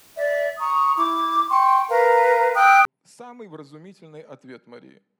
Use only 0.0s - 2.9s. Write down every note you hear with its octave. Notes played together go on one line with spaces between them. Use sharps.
D5 E5
A#5 C#6 D#6
E4 D6
G5 C6 C#6
A#4 B4 F5 A#5
G5 D#6 E6 F#6